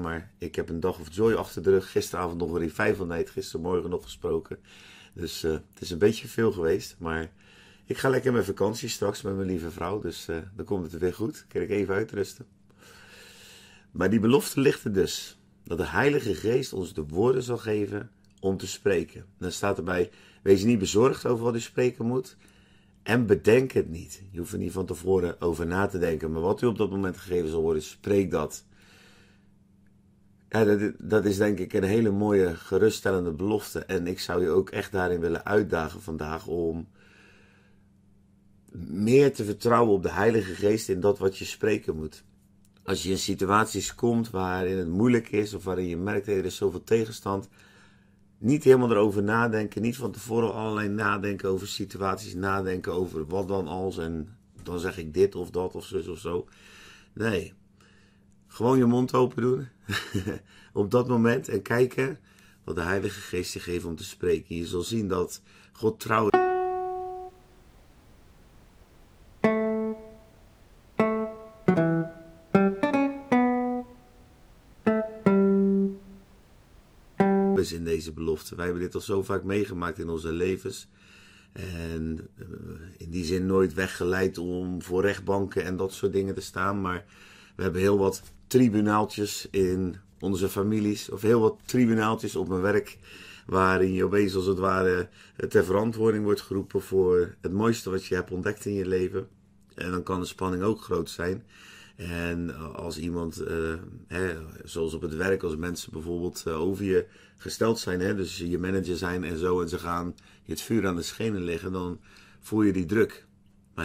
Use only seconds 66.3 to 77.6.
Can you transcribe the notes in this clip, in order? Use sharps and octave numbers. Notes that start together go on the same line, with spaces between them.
F#4
A3
A3
F#3
E3
G3
D4
C#4
B3
A3
G3
G3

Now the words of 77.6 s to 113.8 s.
is in deze belofte. Wij hebben dit al zo vaak meegemaakt in onze levens. En uh, in die zin nooit weggeleid om voor rechtbanken en dat soort dingen te staan. Maar we hebben heel wat tribunaaltjes in onze families. Of heel wat tribunaaltjes op mijn werk. Waarin je opeens als het ware ter verantwoording wordt geroepen voor het mooiste wat je hebt ontdekt in je leven. En dan kan de spanning ook groot zijn. En als iemand, uh, hè, zoals op het werk, als mensen bijvoorbeeld uh, over je gesteld zijn, hè, dus je manager zijn en zo, en ze gaan je het vuur aan de schenen leggen, dan voel je die druk. Maar